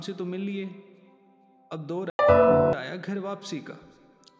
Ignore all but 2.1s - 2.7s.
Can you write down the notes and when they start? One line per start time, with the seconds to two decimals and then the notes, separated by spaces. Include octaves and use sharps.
2.19 D5
2.28 F#1 B4 E5
2.47 D3 F#3